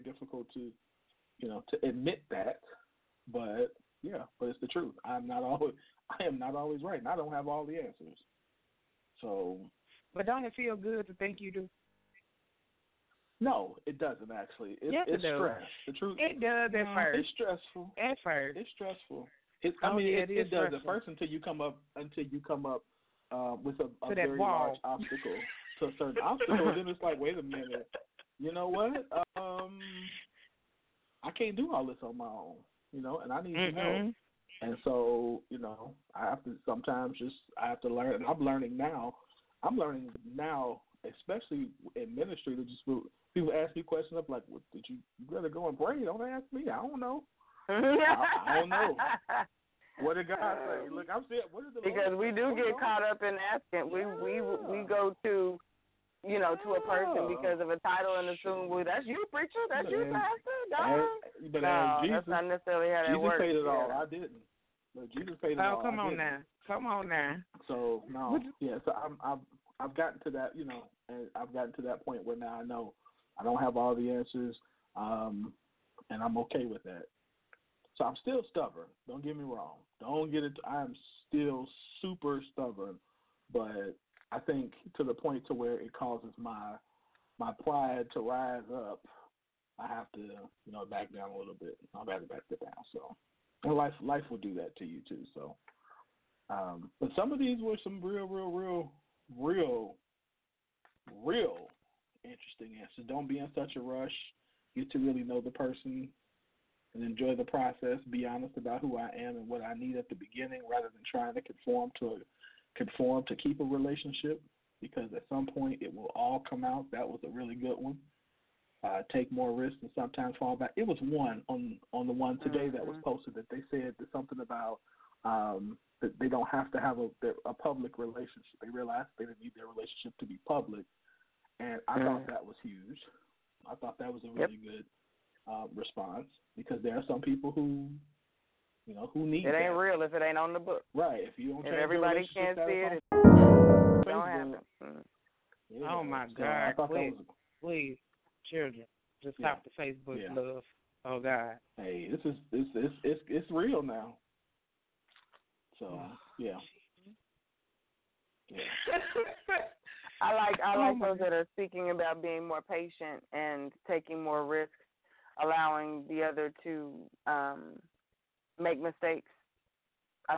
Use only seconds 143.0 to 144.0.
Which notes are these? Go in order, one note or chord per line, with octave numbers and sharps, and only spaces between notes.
G#4
G#1 F#2 F3 A#3 D4 A#4
D5
G#4 B4
A#4 D5